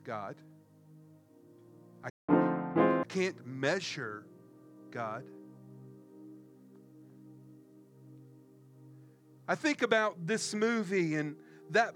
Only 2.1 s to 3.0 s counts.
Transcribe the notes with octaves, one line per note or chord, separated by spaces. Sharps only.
D3 F3 A3 C4 D#4
E3 G#3 C4 F4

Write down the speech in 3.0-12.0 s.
can't measure God. I think about this movie and that